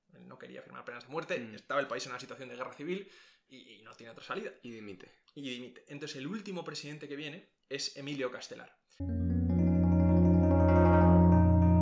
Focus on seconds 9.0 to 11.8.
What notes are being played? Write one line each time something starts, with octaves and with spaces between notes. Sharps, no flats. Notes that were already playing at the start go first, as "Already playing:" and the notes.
Already playing: F2 C#4
A#3
F3
B3
F3 C#4
D#4
C#4
D#4
F2 C#4
D#4
C#4
F3 D#4
C#4
D#4
C#4
F2 D#4
C#4
D#4
F3 C#4
D#4
C#4
D#4
F2 C#4
A#2 D#4
F3 D#4